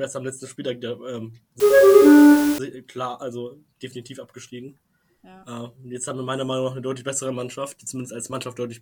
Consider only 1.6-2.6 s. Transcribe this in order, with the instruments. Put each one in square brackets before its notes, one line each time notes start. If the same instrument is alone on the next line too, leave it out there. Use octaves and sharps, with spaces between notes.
[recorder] G#4
C#5
G4
G#4
D4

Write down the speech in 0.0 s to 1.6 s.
erst am letzten Spieltag ähm,